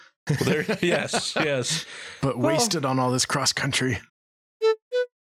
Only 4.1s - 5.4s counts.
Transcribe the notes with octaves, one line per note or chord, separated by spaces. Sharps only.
A4
B4